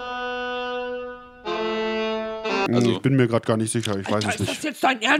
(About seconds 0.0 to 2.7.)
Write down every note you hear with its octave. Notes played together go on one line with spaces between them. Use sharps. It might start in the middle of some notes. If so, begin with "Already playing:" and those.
Already playing: B3
F3 A3
A3
C3 G3